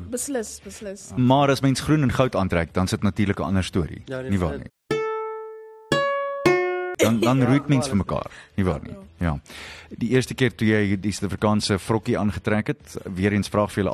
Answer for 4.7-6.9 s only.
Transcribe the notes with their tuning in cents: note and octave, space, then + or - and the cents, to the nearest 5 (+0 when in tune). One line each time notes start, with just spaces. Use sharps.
A4 +0
C#5 +20
F#4 -40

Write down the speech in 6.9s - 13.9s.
Dan dan Ja, roet mens vir mekaar, nie waar nie. Ja. Die eerste keer toe jy die Suid-Afrikaanse vrokkie aangetrek het, weer eens vraag vir julle